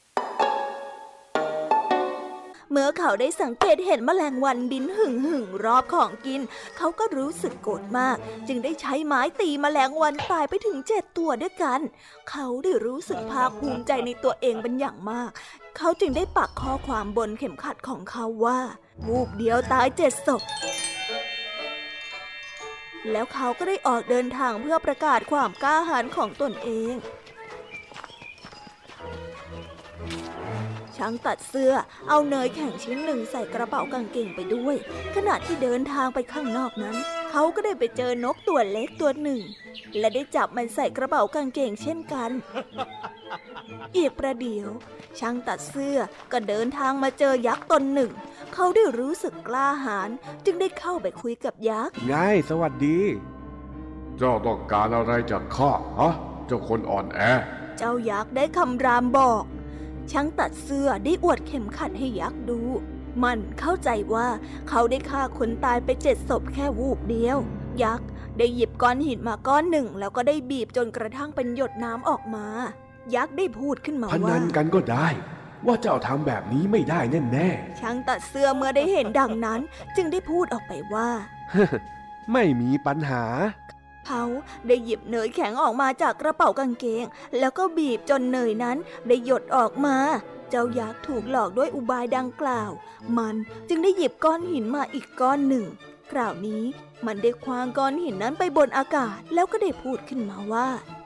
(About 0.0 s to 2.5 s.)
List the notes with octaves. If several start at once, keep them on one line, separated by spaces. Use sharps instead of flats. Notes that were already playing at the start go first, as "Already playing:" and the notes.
B5
C#5 G#5 A5
D#3
A5
D4 F#4 C5